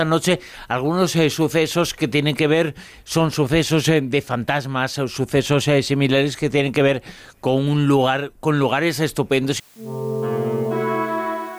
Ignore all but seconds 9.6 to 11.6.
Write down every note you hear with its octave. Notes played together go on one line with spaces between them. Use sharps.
C3 A3
A#2
E4 F#4